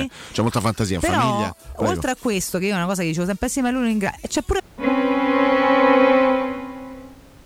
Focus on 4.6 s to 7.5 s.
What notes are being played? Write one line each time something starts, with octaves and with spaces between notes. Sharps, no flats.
C4 C#4 B4